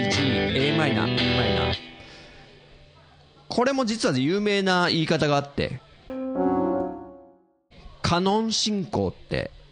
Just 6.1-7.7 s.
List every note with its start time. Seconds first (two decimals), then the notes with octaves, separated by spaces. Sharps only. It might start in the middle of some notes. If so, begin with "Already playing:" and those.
Already playing: C4
6.36 F#3 C#4
6.46 D4
6.55 E4
6.66 F4